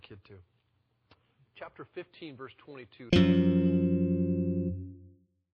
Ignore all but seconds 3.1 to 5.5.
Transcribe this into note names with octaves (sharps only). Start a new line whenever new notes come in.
F#2 F3